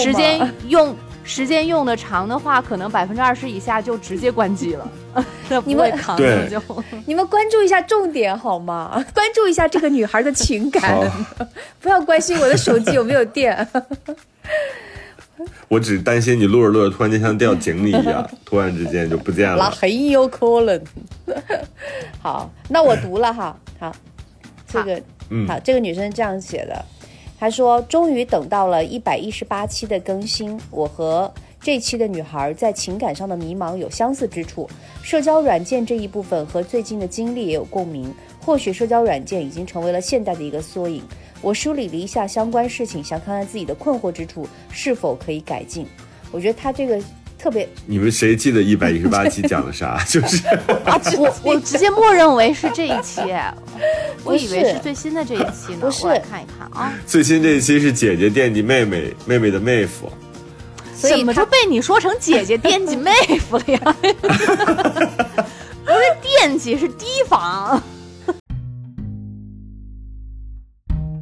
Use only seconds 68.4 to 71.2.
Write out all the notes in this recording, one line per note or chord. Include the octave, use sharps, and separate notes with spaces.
B2
G#1
D#3